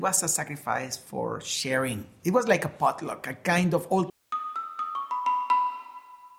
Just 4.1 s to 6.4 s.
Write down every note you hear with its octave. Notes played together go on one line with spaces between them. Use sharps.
D#6
E6
D#6
C#6
B5
B5
B5